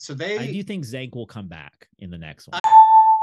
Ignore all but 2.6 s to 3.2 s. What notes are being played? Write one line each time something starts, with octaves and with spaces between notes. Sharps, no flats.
A5